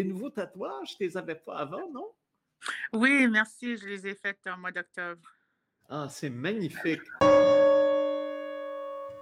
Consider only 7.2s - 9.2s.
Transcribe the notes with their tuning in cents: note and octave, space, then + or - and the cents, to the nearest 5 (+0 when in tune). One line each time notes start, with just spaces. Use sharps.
D4 +35 C#5 +0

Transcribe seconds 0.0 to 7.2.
nouveaux tatouages. Tu ne les avais pas avant, non? Oui, merci. Je les ai faits en mois d'octobre. Ah, c'est magnifique!